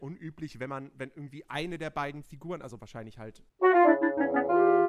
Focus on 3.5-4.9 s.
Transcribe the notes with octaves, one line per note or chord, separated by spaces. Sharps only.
F#4
F4
C#3 D4 E4
D4 E4
E2 C#4 D#4
B3 C#4
E2 F4 G4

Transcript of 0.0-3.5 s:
unüblich, wenn man, wenn irgendwie eine der beiden Figuren, also wahrscheinlich halt